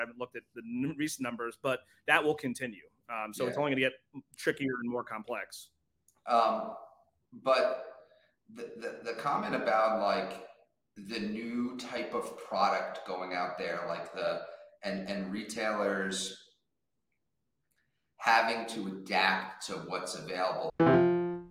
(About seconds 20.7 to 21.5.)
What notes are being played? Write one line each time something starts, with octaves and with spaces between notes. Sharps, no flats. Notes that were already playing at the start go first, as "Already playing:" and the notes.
E3
C3
F3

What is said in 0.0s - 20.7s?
I haven't looked at the n- recent numbers, but that will continue. Um, so yeah. it's only going to get trickier and more complex. Um, but the, the the comment about like the new type of product going out there, like the and and retailers having to adapt to what's available.